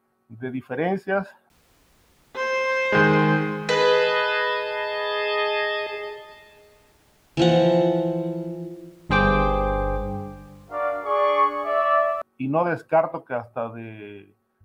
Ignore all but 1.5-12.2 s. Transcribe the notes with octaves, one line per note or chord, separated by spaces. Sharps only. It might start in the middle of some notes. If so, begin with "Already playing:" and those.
C5
D#3 G#3
G#4 B4 D#5 A5
E3 F3 F#5
G1 G2 G#4 C5 G5 D6
D4 F#4 A#4 D5 F5
D4 G#4 D5 C#6
D5 E5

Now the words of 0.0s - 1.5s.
de diferencias,